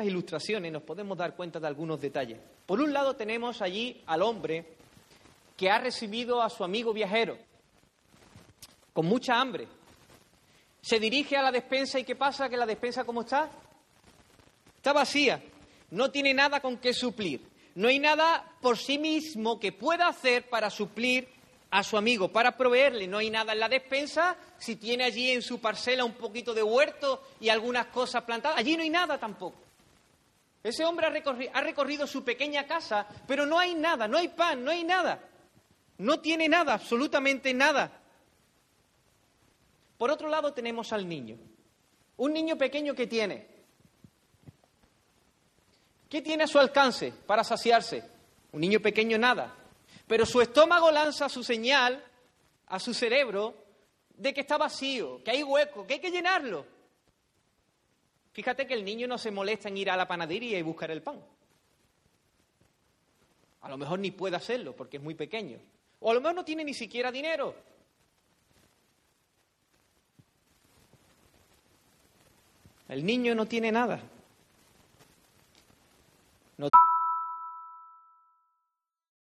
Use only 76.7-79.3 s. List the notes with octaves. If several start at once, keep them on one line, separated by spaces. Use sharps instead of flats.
B5 E6